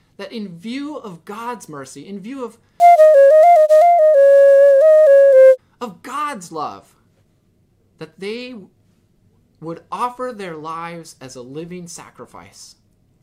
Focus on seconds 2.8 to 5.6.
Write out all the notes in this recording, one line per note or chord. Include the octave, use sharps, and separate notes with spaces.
F5
D#5
C#5
D#5
F5
D#5
D#5
F5
D#5
C#5
D#5
C#5
C5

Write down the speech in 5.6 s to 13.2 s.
of God's love, that they would offer their lives as a living sacrifice.